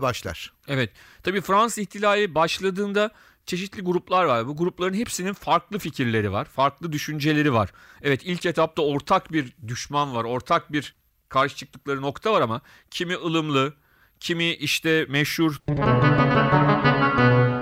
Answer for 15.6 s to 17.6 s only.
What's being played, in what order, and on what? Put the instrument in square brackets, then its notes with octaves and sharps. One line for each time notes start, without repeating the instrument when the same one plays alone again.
[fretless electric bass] D3
C#3
[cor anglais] G#3
[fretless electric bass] B2 [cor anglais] A3
[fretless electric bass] D3 [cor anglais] B3
[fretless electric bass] C#3 [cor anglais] B3
[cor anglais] B3
[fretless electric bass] C#3 [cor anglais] A3
[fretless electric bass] D3 [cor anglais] F#3
[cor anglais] G#3
[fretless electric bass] C#3 [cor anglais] B3
[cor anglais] C#4
[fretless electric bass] B2 [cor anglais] B3